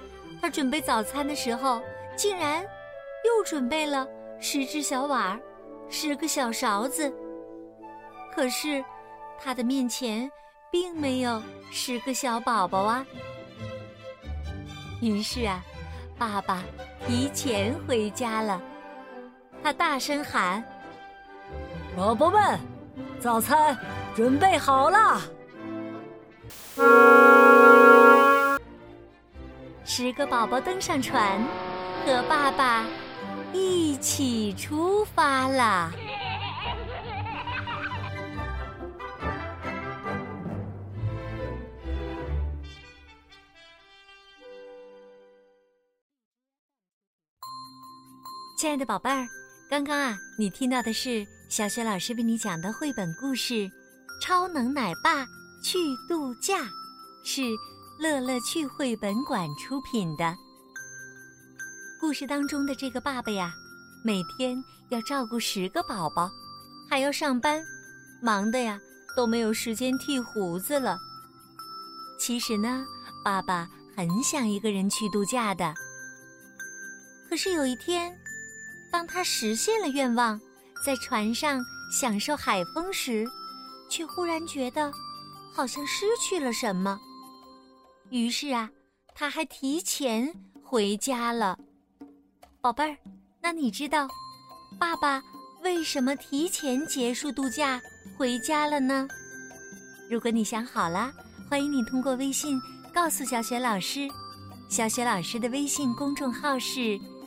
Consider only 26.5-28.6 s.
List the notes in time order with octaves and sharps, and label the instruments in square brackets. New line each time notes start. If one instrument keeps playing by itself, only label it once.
[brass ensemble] B3 G#4 A#4 [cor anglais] C#4